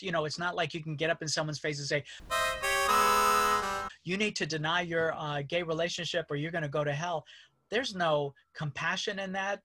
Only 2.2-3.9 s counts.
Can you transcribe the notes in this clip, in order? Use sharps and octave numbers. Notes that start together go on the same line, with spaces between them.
C5 D#5 E5
G4 C#5
G#3 B3 E6
G3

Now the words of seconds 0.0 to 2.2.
You know, it's not like you can get up in someone's face and say,